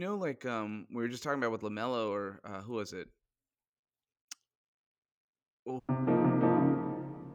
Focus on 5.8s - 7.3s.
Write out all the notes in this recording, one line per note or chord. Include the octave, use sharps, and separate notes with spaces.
C3
F3 A#3 D#4
C3
F3 A#3 D#4
C#3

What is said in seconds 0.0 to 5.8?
know like um we were just talking about with LaMelo or uh, who was it? Well,